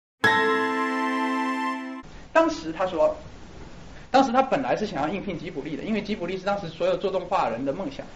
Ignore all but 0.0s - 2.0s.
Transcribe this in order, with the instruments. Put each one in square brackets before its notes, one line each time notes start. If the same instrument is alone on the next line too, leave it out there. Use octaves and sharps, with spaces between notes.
[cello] C4 E4 [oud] A4 [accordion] A5 C6 [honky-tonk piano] G#6 A#6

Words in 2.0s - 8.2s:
当时他说，当时他本来是想要应聘吉卜力的，因为吉卜力是当时所有做动画人的梦想。